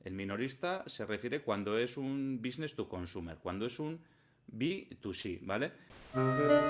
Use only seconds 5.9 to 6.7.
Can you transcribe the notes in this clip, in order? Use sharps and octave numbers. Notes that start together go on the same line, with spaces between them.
C3 D#5
D3
D4